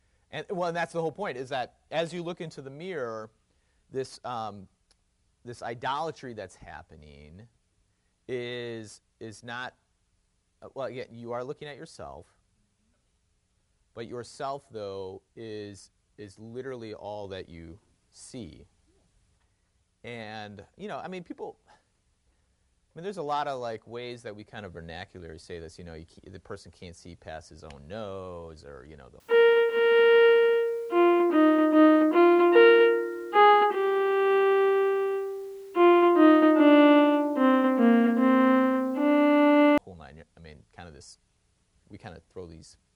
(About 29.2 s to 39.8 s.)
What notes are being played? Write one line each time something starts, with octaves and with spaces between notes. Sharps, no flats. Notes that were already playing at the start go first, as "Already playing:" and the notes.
A#4
A#4
F4
D#4
D#4
F4
A#4
G#4
G4
F4
D#4
D4
C4
A#3
C4
D4